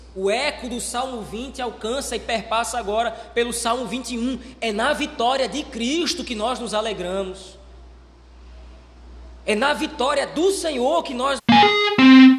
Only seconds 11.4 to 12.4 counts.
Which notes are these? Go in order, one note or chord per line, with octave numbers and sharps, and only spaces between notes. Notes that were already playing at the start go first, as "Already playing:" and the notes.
A#3 G#5
G#4
C4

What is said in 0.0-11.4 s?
o eco do Salmo 20 alcança e perpassa agora pelo Salmo 21. É na vitória de Cristo que nós nos alegramos. É na vitória do Senhor que nós